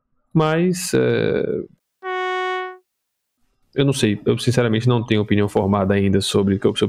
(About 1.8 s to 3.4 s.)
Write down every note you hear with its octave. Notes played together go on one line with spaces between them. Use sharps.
F#4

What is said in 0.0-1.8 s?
Mas é,